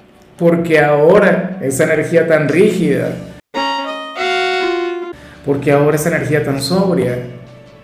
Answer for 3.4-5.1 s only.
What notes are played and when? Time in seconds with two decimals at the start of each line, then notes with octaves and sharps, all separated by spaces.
3.54 C#4 A#5
3.86 D#5
4.17 F#4 F5
4.60 F4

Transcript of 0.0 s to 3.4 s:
porque ahora esa energía tan rígida,